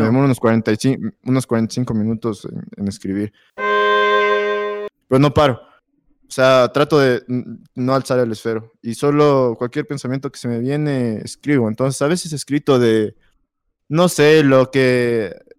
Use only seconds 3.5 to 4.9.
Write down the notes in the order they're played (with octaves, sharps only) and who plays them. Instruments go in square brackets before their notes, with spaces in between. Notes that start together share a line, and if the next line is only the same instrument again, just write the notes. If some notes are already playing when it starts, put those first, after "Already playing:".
[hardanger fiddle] G#3 [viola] C5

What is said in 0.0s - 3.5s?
demoro unos 45, unos 45 minutos en, en escribir.